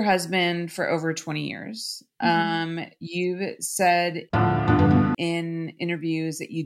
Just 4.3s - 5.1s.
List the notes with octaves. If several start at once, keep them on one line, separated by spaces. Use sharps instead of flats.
D2 A2 D3 F3
D2 A2 D3 F3
G2
B2